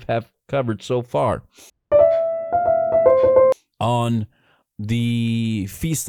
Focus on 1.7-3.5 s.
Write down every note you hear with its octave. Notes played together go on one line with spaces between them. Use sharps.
D5
E5
F5
E5
E5
C5
C5
C5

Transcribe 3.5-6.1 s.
on the Feast